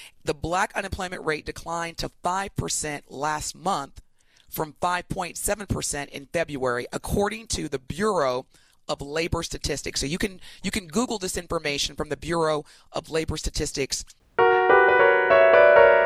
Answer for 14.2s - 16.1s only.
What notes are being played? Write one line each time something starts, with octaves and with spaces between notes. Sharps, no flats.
F#4 A#4
G4 B4
B4
A#4 C#5
C#5 E5
B4 D5
A#4 C#5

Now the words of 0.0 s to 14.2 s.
The black unemployment rate declined to 5% last month from 5.7% in February, according to the Bureau of Labor Statistics. So you can you can Google this information from the Bureau of Labor Statistics